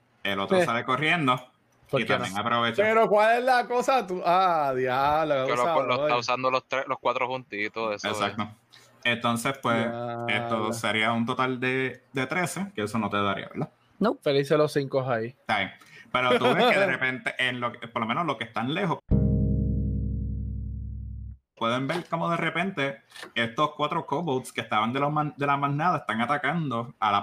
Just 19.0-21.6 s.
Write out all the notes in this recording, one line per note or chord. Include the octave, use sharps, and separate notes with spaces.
C2 G#2 D#3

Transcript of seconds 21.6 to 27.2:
pueden ver como de repente estos cuatro kobolds que estaban de, los man- de la manada están atacando a la